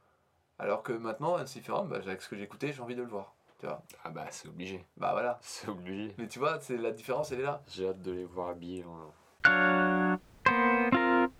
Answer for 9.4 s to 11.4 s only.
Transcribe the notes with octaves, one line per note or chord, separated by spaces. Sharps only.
F#3 D4 C#5 F5 F#6
A#3 B3 C5
C4 F4 A#4